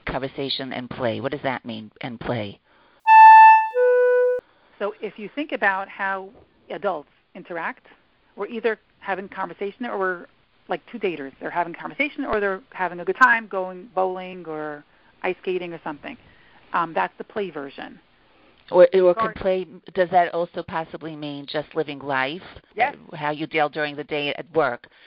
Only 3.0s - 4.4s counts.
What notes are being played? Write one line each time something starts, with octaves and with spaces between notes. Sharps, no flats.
A5
B4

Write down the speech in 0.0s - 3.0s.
Conversation and play. What does that mean, and play?